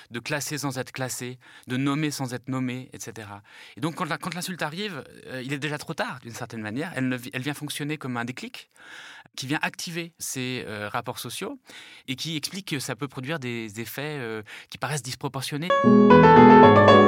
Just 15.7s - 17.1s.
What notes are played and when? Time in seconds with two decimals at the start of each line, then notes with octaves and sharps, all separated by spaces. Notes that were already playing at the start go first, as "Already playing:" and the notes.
Already playing: C#5
15.83 B2 G#3
16.10 E2 B4
16.23 A4
16.36 B2 G#3 G#4
16.50 A4
16.63 G#2 C#5
16.76 D5
16.88 G#3 D4 F#4 B4 C#5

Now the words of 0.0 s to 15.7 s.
classer sans être classé, de nommer sans être nommé, etc. Et donc quand, l'insulte arrive, euh, il est déjà trop tard d'une certaine manière. Elle, elle vient fonctionner comme un déclic qui vient activer ces euh, rapports sociaux et qui explique que ça peut produire des effets qui paraissent disproportionnés.